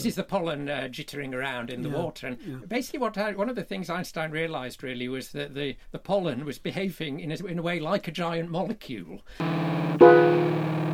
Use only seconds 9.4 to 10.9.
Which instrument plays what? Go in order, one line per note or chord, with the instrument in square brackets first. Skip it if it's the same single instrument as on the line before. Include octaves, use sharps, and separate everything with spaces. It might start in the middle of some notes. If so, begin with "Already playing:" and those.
Already playing: [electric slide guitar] D3 E3
[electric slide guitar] D#3 F3 [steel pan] F4 G#4 B4